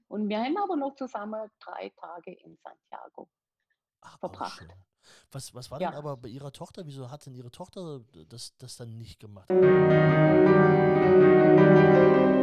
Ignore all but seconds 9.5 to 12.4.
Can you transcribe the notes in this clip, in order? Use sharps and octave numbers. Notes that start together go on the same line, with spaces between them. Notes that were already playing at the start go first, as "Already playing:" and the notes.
Already playing: F#3 G3 F#4
D#3 D#4
D#3 D#4
D#3 D#4
F#3 F#4
G3 G4
D#4
F#3 F#4
D#3 D#4
F#3 F#4
G3 G4
G3 G4
C4 C5
C4 C5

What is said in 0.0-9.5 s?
Und wir haben aber noch zusammen drei Tage in Santiago. Ach, verbracht. Was, was war ja. denn aber bei ihrer Tochter? Wieso hat denn ihre Tochter das, das dann nicht gemacht?